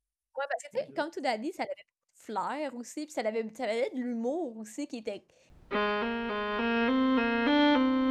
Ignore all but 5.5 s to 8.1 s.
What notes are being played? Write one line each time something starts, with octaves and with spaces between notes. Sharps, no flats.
G#3
A#3
G#3
A#3
C4
A#3
D4
C4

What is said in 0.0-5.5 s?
parce que tu sais, Come to Daddy, ça avait flair aussi, puis ça avait, ça avait de l'humour aussi qui était